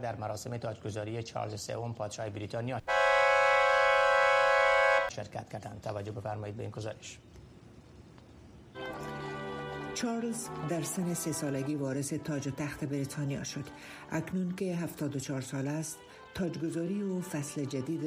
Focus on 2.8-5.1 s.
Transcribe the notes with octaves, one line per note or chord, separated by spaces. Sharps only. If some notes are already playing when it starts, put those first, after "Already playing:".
C5 C#5 E5 F#5 G#5 B5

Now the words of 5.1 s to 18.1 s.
شرکت کردند. توجه بفرمایید به این گزارش. چارلز در سن سه سالگی وارث تاج و تخت بریتانیا شد. اکنون که 74 سال است تاجگذاری و فصل جدید